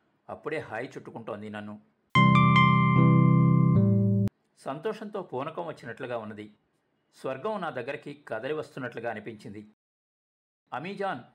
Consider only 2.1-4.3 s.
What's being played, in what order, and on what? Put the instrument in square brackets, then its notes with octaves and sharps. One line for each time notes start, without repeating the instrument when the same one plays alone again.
[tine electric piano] C3 E3 G3 C6
D6
C6
C3 E3 G3
A2 G3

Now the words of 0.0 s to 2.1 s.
అప్పుడే హాయి చుట్టుకుంటోంది నన్ను.